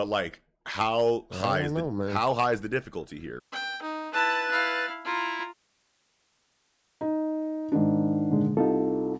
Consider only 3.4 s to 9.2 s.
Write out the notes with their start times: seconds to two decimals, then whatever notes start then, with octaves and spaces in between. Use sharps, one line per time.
3.53 G5
3.82 D#4
4.13 E4 B4 A5 F#6 A6
4.51 E4 F5
5.05 E4 F4 A#5
7.01 D#4
7.72 G#2 D#3 D4
8.30 A#2 D3 G#3
8.57 C2 D#4 F4 A4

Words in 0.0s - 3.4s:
but like, how high is know, the man. how high is the difficulty here?